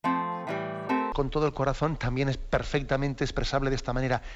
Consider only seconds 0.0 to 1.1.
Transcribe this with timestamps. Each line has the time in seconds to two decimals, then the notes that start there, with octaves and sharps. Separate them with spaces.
0.04 F3 A3 C4
0.47 A2 E3 G3
0.89 A3 C4 G4 A#4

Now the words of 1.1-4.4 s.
con todo el corazón también es perfectamente expresable de esta manera.